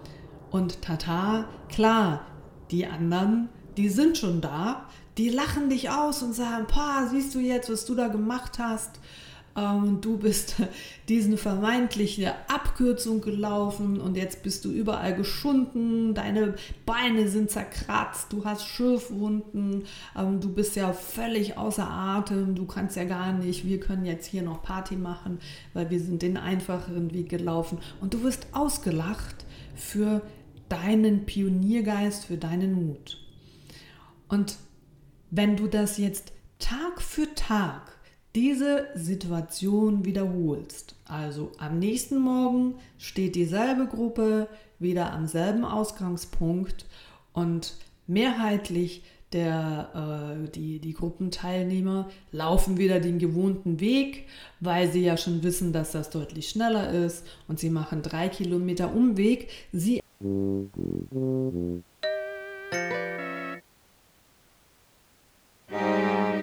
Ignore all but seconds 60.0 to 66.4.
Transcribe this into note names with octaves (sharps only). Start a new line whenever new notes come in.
G2
F1
C3
F2
G4 D#5
F3 A6 A#6 C#7
B4 D5
C#4 E5
G#2 G3 D#4 G4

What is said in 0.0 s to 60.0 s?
Und tata, klar, die anderen die sind schon da, die lachen dich aus und sagen, pa, siehst du jetzt, was du da gemacht hast? Ähm, du bist diesen vermeintliche Abkürzung gelaufen und jetzt bist du überall geschunden, deine Beine sind zerkratzt, du hast Schürfwunden, ähm, du bist ja völlig außer Atem, du kannst ja gar nicht, wir können jetzt hier noch Party machen, weil wir sind den einfacheren Weg gelaufen. Und du wirst ausgelacht für deinen Pioniergeist, für deinen Mut. Und wenn du das jetzt Tag für Tag diese Situation wiederholst, also am nächsten Morgen steht dieselbe Gruppe wieder am selben Ausgangspunkt und mehrheitlich der, äh, die, die Gruppenteilnehmer laufen wieder den gewohnten Weg, weil sie ja schon wissen, dass das deutlich schneller ist und sie machen drei Kilometer Umweg. Sie